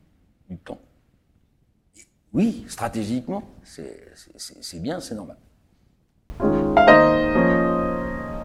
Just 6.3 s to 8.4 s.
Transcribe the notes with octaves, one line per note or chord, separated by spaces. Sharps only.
D#3 G#3 C#4 F4
F5
D#3 A#3 D#4 C5 D#5
F3 A#3 C#4